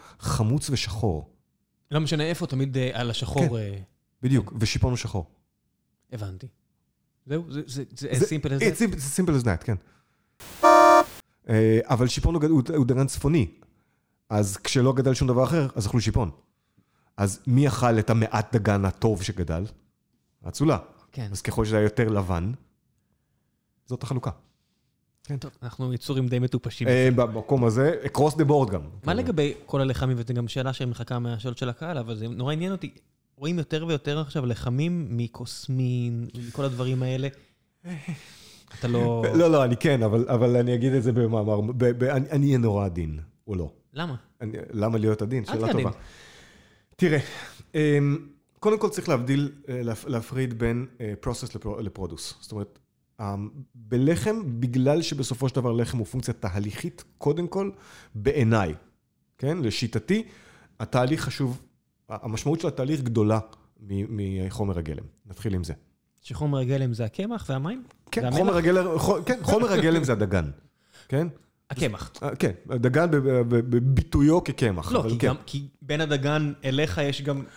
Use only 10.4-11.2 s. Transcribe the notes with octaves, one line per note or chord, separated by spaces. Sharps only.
D#4 F4 D5